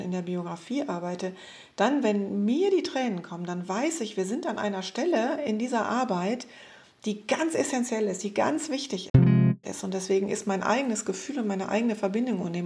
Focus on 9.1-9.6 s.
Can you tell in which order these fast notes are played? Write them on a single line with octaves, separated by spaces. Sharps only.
C3 F3 G3 G#3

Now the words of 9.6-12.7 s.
ist. Und deswegen ist mein eigenes Gefühl und meine eigene Verbindung in dem